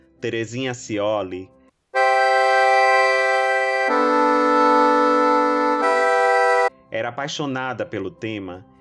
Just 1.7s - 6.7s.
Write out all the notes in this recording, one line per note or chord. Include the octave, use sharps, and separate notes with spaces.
G4 C5 E5 G5
B3 D4 A4
G4 B4 E5 G5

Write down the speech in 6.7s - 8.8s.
era apaixonada pelo tema